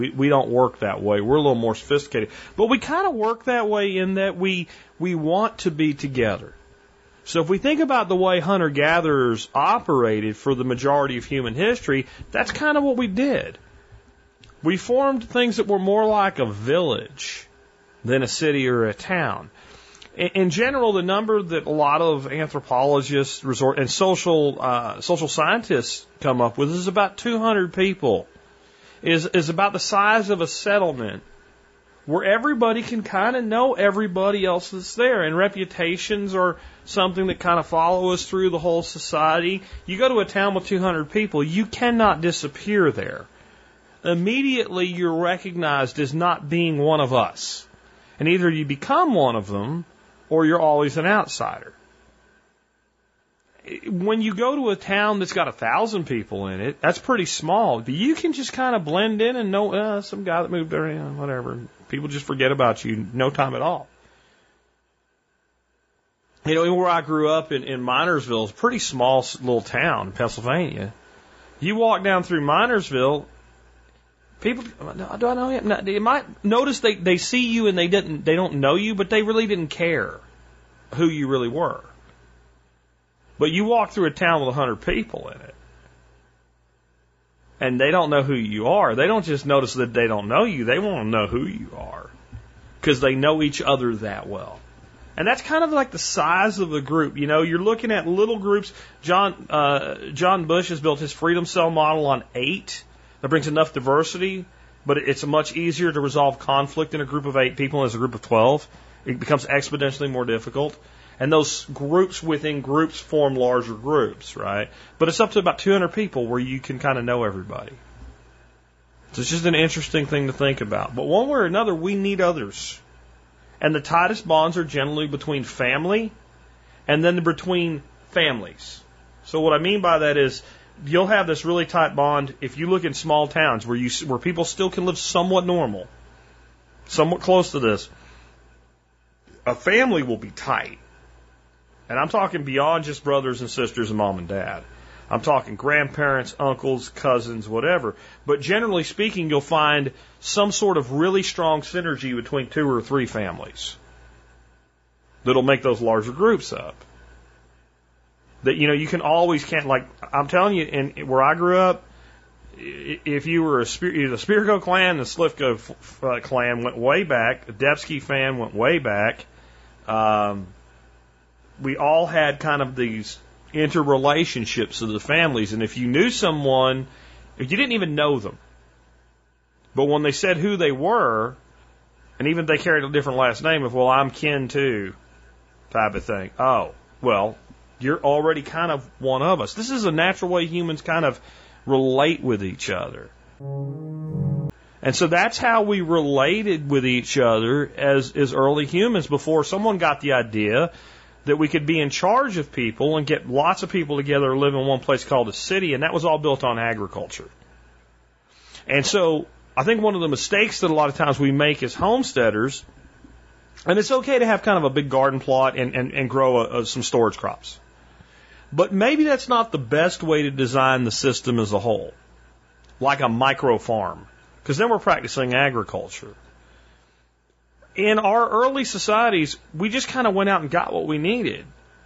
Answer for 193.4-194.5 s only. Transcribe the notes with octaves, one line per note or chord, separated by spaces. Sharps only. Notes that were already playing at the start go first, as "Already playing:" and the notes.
Already playing: C#3
D#3
F#1 F#2 C#3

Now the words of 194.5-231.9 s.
And so that's how we related with each other as, as early humans before someone got the idea that we could be in charge of people and get lots of people together to live in one place called a city, and that was all built on agriculture. And so I think one of the mistakes that a lot of times we make as homesteaders, and it's okay to have kind of a big garden plot and, and, and grow a, a, some storage crops. But maybe that's not the best way to design the system as a whole, like a micro farm, because then we're practicing agriculture in our early societies, we just kind of went out and got what we needed.